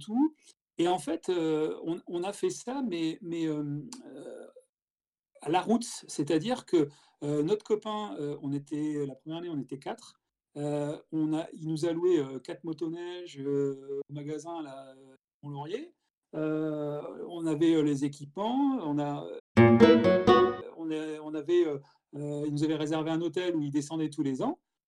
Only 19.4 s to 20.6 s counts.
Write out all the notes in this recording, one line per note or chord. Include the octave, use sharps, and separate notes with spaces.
A#2
A#3 E4 B4
F#3
B3 F#4